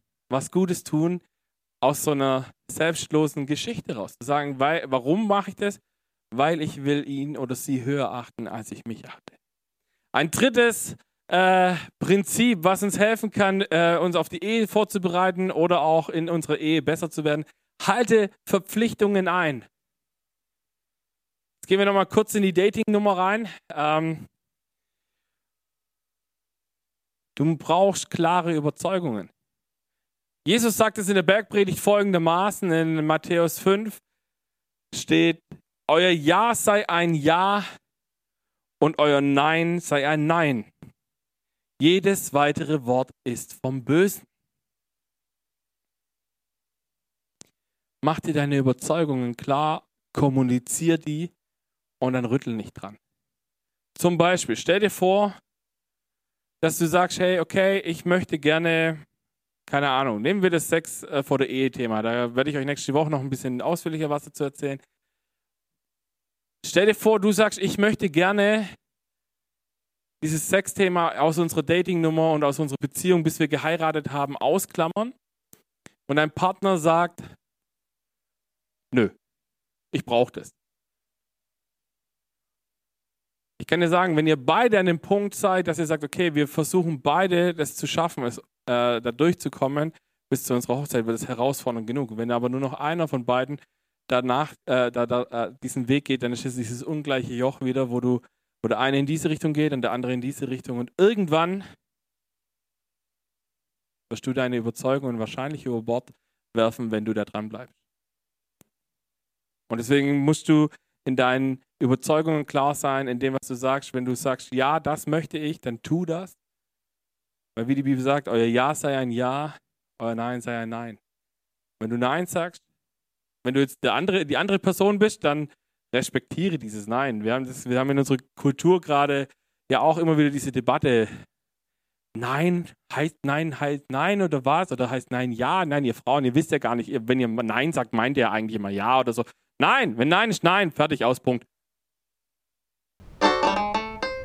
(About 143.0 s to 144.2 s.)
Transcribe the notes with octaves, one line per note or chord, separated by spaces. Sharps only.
F#4 A4 A#4 C5 D5
G3 A3 D4
G#3
A3
C5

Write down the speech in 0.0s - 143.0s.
was Gutes tun aus so einer selbstlosen Geschichte raus. Zu sagen, weil, warum mache ich das? Weil ich will ihn oder sie höher achten, als ich mich achte. Ein drittes äh, Prinzip, was uns helfen kann, äh, uns auf die Ehe vorzubereiten oder auch in unserer Ehe besser zu werden, halte Verpflichtungen ein. Jetzt gehen wir nochmal kurz in die Dating-Nummer rein. Ähm, du brauchst klare Überzeugungen. Jesus sagt es in der Bergpredigt folgendermaßen in Matthäus 5 steht, euer Ja sei ein Ja und euer Nein sei ein Nein. Jedes weitere Wort ist vom Bösen. Mach dir deine Überzeugungen klar, kommunizier die und dann rüttel nicht dran. Zum Beispiel, stell dir vor, dass du sagst, hey, okay, ich möchte gerne, keine Ahnung, nehmen wir das Sex äh, vor der Ehe-Thema. Da werde ich euch nächste Woche noch ein bisschen ausführlicher was dazu erzählen. Stell dir vor, du sagst, ich möchte gerne dieses Sexthema aus unserer Dating-Nummer und aus unserer Beziehung, bis wir geheiratet haben, ausklammern. Und dein Partner sagt, Nö, ich brauche das. Ich kann dir sagen, wenn ihr beide an dem Punkt seid, dass ihr sagt, okay, wir versuchen beide das zu schaffen, es, äh, da durchzukommen, bis zu unserer Hochzeit wird es herausfordernd genug. Wenn aber nur noch einer von beiden danach äh, da, da, äh, diesen Weg geht, dann ist es dieses ungleiche Joch wieder, wo du, wo der eine in diese Richtung geht und der andere in diese Richtung. Und irgendwann wirst du deine Überzeugungen wahrscheinlich über Bord werfen, wenn du da dran bleibst. Und deswegen musst du in deinen Überzeugungen klar sein, in dem, was du sagst. Wenn du sagst, ja, das möchte ich, dann tu das. Weil wie die Bibel sagt, euer Ja sei ein Ja, euer Nein sei ein Nein. Wenn du Nein sagst, wenn du jetzt der andere, die andere Person bist, dann respektiere dieses Nein. Wir haben, das, wir haben in unserer Kultur gerade ja auch immer wieder diese Debatte. Nein heißt Nein heißt Nein oder was? Oder heißt Nein ja? Nein, ihr Frauen, ihr wisst ja gar nicht, wenn ihr Nein sagt, meint ihr eigentlich immer Ja oder so. Nein, wenn Nein ist Nein, fertig, aus, Punkt.